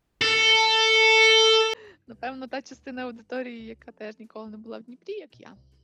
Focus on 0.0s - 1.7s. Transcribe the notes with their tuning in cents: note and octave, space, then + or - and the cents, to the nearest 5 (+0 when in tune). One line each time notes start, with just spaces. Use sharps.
A4 +15